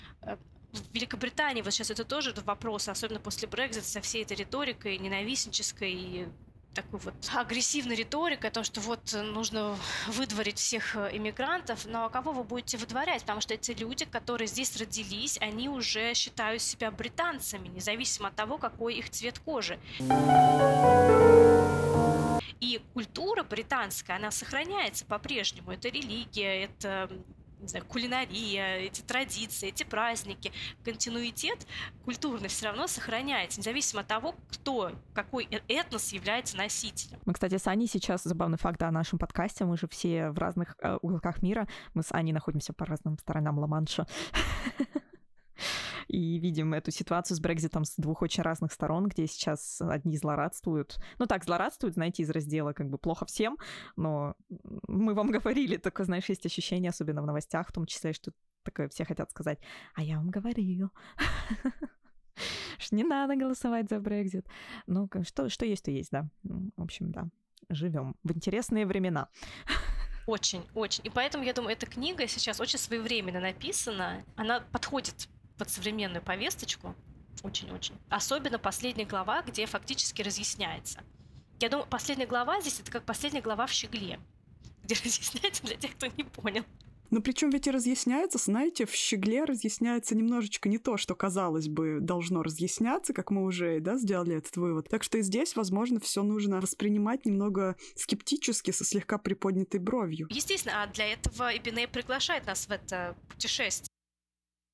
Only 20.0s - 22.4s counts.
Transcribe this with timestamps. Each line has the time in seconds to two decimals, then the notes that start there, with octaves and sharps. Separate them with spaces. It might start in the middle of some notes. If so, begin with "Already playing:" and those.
Already playing: C3
20.10 D3 G5
20.29 F#5
20.35 G5
20.47 D3
20.59 C#5
20.83 F#1 B4
21.09 A4
21.20 F#1 A#4
21.57 D3
21.94 D#2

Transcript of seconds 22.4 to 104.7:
И культура британская, она сохраняется по-прежнему. Это религия, это не знаю, кулинария, эти традиции, эти праздники, континуитет культурный все равно сохраняется, независимо от того, кто, какой э, этнос является носителем. Мы, кстати, с Аней сейчас, забавный факт да, о нашем подкасте, мы же все в разных э, уголках мира, мы с Аней находимся по разным сторонам Ла-Манша. и видим эту ситуацию с Брекзитом с двух очень разных сторон, где сейчас одни злорадствуют. Ну так, злорадствуют, знаете, из раздела как бы плохо всем, но мы вам говорили, только, знаешь, есть ощущение, особенно в новостях, в том числе, что такое все хотят сказать, а я вам говорил. Не надо голосовать за Брекзит. Ну, что, что есть, то есть, да. В общем, да. Живем в интересные времена. Очень, очень. И поэтому, я думаю, эта книга сейчас очень своевременно написана. Она подходит под современную повесточку. Очень-очень. Особенно последняя глава, где фактически разъясняется. Я думаю, последняя глава здесь это как последняя глава в «Щегле», где разъясняется для тех, кто не понял. Но причем ведь и разъясняется, знаете, в «Щегле» разъясняется немножечко не то, что, казалось бы, должно разъясняться, как мы уже да, сделали этот вывод. Так что и здесь, возможно, все нужно воспринимать немного скептически, со слегка приподнятой бровью. Естественно, а для этого Эбиней приглашает нас в это путешествие.